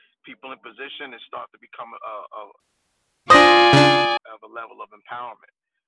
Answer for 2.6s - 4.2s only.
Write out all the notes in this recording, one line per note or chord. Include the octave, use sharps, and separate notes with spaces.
D4 F4 C5 D5 G#5 D#6 A#6
C#3 D4